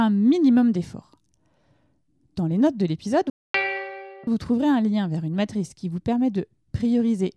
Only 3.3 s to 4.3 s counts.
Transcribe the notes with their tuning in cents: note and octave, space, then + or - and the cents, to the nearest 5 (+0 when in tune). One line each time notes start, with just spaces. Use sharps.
G4 -10 C#5 +15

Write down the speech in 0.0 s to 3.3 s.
un minimum d'efforts. Dans les notes de l'épisode,